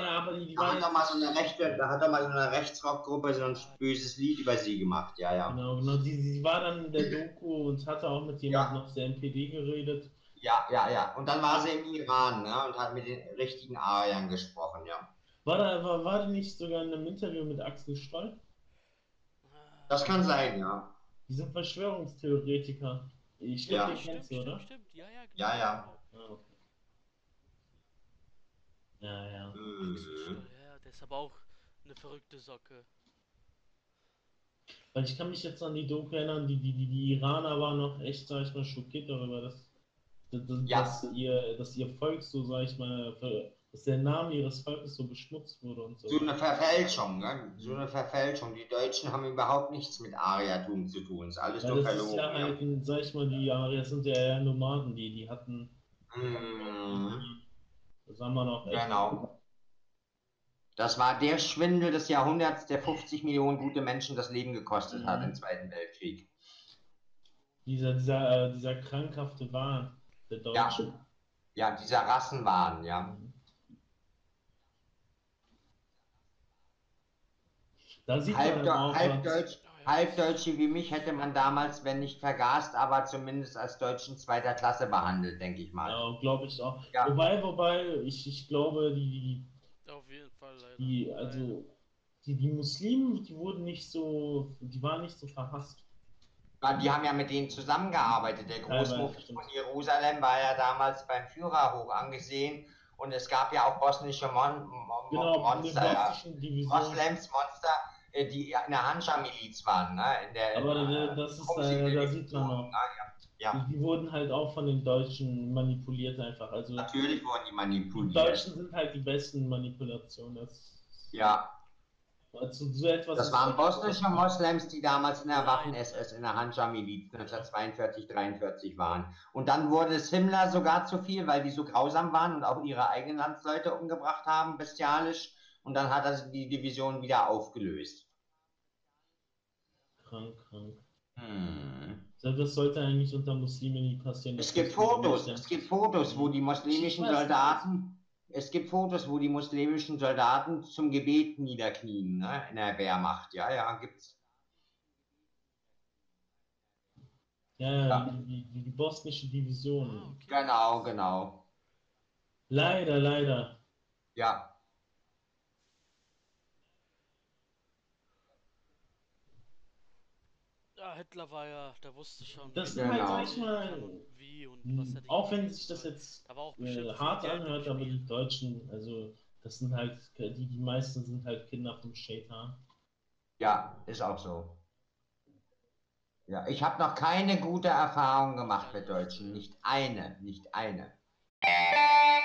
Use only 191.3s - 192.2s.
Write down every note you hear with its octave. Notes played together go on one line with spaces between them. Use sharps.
F5 G5
D5 A5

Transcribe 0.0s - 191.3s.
ja, aber die, die Da hat doch mal so eine rechte, da hat doch mal so eine Rechtsrockgruppe so ein böses Lied über sie gemacht, ja, ja. Genau, genau. Die, die war dann in der Doku und hatte auch mit jemandem Ja. aus der NPD geredet. Ja, ja, ja. Und dann war sie im Iran ne, und hat mit den richtigen Ariern gesprochen, ja. War da war, war die nicht sogar in einem Interview mit Axel Stoll? Das kann sein, ja. Die sind Verschwörungstheoretiker. Ich glaube, Ja. Stimmt, kennst oder? stimmt. Ja, ja, genau. Ja, ja. Ah, okay. Ja, ja. Mhm. Ja, der ist aber auch eine verrückte Socke. Weil ich kann mich jetzt an die Doku erinnern, die, die, die, die Iraner waren noch echt, sag ich mal, schockiert darüber, dass, dass, Ja. dass, ihr, dass ihr Volk so, sag ich mal, dass der Name ihres Volkes so beschmutzt wurde und so. So eine Verfälschung, ne? So eine Verfälschung. Die Deutschen haben überhaupt nichts mit Ariertum zu tun. Ist alles Weil nur das ist verlogen. ja halt, sag ich mal, die Arier sind ja Nomaden, die, die hatten, ja. Mhm. das haben wir noch. Genau. Das war der Schwindel des Jahrhunderts, der 50 Millionen gute Menschen das Leben gekostet hat Mhm. im Zweiten Weltkrieg. Dieser, dieser, äh, dieser krankhafte Wahn der Deutschen. Ja, dieser Rassenwahn, ja. Da sieht man Halbdeu auch, Halbdeutsch, Halbdeutsche wie mich hätte man damals, wenn nicht vergast, aber zumindest als Deutschen zweiter Klasse behandelt, denke ich mal. ja, glaube ich auch. Ja. Wobei, wobei, ich, ich glaube, die, Auf jeden Fall leider. die, also, die, die Muslimen, die wurden nicht so, die waren nicht so verhasst. Die haben ja mit denen zusammengearbeitet. Der Großmufti von Jerusalem war ja damals beim Führer hoch angesehen und es gab ja auch bosnische Mon Mon Genau, Monster. Moslems, Monster, äh, die in der Hanscha-Miliz waren, ne? In der, Aber äh, das ist, äh, da sieht man noch. ne? Ja. Die, die wurden halt auch von den Deutschen manipuliert einfach. Also Natürlich wurden die die manipuliert. Deutschen sind halt die besten Manipulationen. Das, Ja, also so etwas das waren bosnische Moslems, die damals in der. Waffen-SS, in der Hanscha-Miliz 1942, 43 waren. Und dann wurde es Himmler sogar zu viel, weil die so grausam waren und auch ihre eigenen Landsleute umgebracht haben, bestialisch. Und dann hat er die Division wieder aufgelöst. krank, krank. Hm. Also Das sollte eigentlich unter Muslimen nie passieren. Es gibt Fotos, nicht- es gibt Fotos, wo die muslimischen Soldaten, es gibt Fotos, wo die muslimischen Soldaten zum Gebet niederknien, ne, in der Wehrmacht. Ja, ja, gibt's. Ja, ja, Ja. Die, die, die bosnische Division. Ah. Genau, genau. Leider, leider. Ja, Ja, Hitler war ja, der wusste schon. Das Genau. halt manchmal, und wie und was hätte auch ich- wenn sich das jetzt Da war auch äh, hart anhört, aber die Deutschen, also das sind halt, die, die meisten sind halt Kinder vom Shaitan. ja, ist auch so. Ja, ich habe noch keine gute Erfahrung gemacht mit Deutschen. Nicht eine, nicht eine.